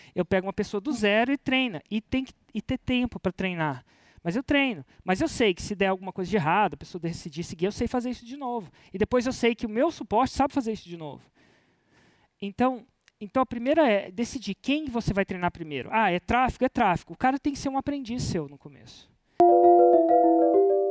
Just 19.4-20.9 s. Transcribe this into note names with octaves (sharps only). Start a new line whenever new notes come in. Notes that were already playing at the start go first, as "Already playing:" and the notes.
Already playing: F4 F5
B4 D5
F4 F5
B4 D5
E4 E5
B4 D5 F5
E4
B4 D5
G4
D5